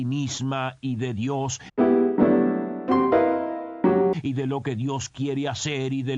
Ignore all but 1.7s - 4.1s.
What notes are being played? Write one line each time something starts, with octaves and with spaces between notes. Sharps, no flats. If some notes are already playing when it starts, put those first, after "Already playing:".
G#3 B3 E4 G4
F#3 G3 A3 B3 D4 E4
C4 F#4 G4 C6
E4 A#4 B4 D#5 F5
F#3 F#4 G4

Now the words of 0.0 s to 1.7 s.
misma y de Dios